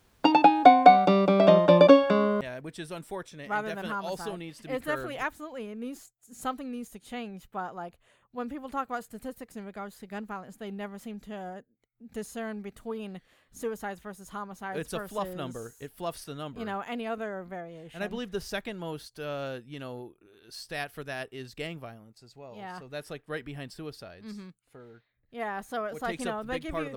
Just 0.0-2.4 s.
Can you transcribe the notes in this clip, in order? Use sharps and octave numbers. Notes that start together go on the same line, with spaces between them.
D#4 A#5
A5
D#4 G#5
C4 F#5
G3 F#5
G3
G3
E5
F3 D#5
F3 D5
D5
C#4 C#5
G#3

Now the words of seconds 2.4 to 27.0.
yeah, which is unfortunate. Rather and than definitely also homicide. needs to be It's definitely absolutely it needs something needs to change, but like when people talk about statistics in regards to gun violence, they never seem to discern between suicides versus homicides. It's a fluff number. It fluffs the number. you know any other variation. and I believe the second most, uh, you know, stat for that is gang violence as well. Yeah. So that's like right behind suicides Mhm. for yeah, so it's like you know the they big give part you of the